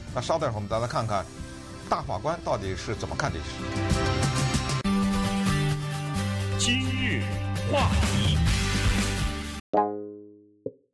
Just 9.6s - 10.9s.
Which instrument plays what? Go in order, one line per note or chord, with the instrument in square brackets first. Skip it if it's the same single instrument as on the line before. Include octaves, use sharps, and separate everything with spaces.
[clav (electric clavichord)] G#2 G#3